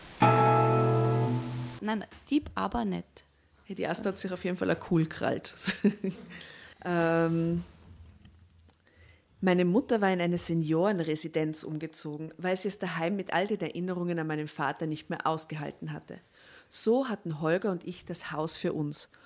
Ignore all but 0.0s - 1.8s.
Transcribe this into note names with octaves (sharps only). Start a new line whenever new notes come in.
B2 E4 A4 G#5